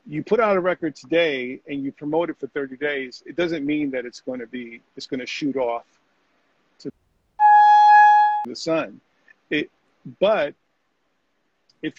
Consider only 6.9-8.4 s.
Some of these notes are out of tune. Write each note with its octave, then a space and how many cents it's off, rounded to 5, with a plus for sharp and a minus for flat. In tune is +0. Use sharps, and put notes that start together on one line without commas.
G#5 +15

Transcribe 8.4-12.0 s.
the sun. It, but if